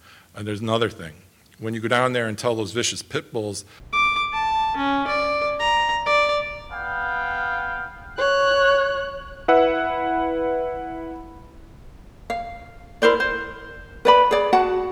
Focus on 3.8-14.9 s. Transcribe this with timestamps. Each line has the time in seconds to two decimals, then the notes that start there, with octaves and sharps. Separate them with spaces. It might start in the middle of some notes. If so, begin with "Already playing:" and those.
3.93 D6
4.33 A5
4.77 C#4
5.07 D5
5.60 A#5
6.06 D5
6.72 B3 F5 G5
8.18 C#5 F#6
9.48 E4 B4 E5 F#5 E6
12.30 F5
13.02 E4 A#4 C5 D5
13.20 C5
14.05 B4 D5 B5
14.31 G#4 D5
14.53 F#4 F#5 A5